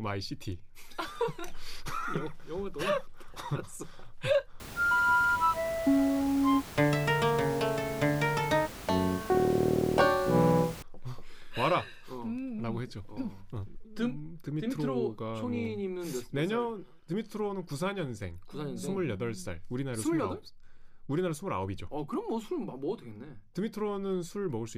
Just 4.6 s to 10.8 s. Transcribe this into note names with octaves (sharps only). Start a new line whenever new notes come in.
F6
B5
E6
E5
C#4
C6
D3
E5
A#4
A#3
C#3
A3
A4
D3
A#4
A4
D#4
F#2 A3
D#1 F#4
D4 C#5 G5
B1 E3